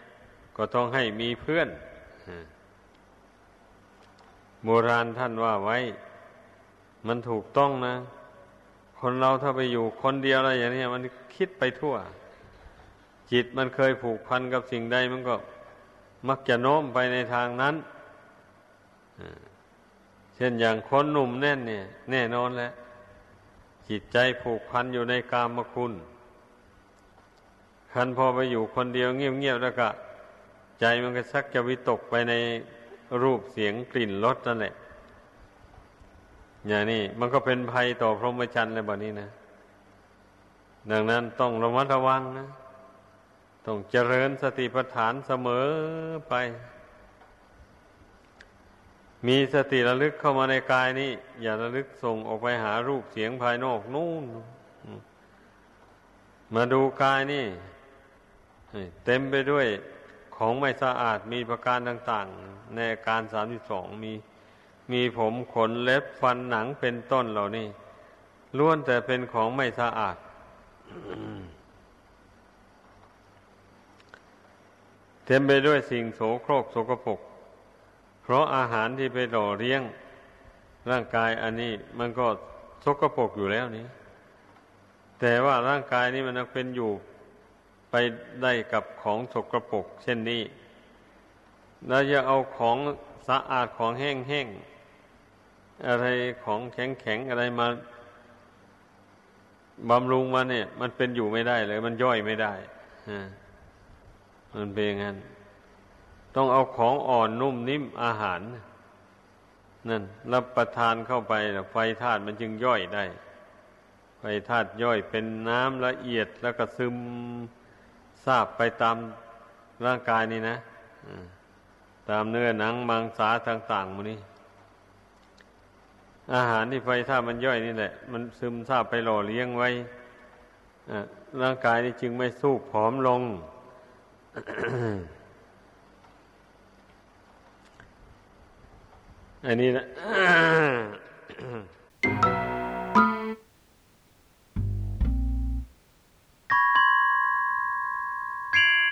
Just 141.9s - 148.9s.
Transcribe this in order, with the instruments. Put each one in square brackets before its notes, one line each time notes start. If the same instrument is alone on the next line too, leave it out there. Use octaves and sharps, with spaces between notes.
[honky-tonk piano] C2 G#2 B2 [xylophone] C7
[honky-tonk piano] B1 B3 B6 [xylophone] E6
[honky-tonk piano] A3 [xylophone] B5 D#6 F6
[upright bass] G1
A#1 C4
[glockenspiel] B5 C#6 G#6 A#6
C6 G#6
G#6 C7 D7 F7 F#7